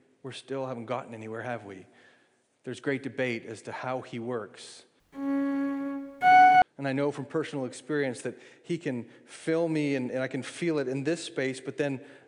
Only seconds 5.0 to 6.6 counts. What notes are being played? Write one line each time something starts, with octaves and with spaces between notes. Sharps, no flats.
C#4
F#5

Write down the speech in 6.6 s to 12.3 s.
And I know from personal experience that he can fill me and, and, I can feel it in this space, but then